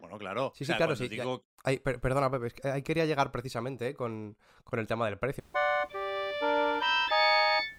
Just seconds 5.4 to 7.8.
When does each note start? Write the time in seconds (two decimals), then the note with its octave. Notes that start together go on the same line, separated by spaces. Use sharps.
5.55 D5 F#5 C6
5.94 G4 D5
6.41 D4 A#4
6.82 A#5 B5 E6 G6
7.11 D#5 G#5 A#5 A6 C#7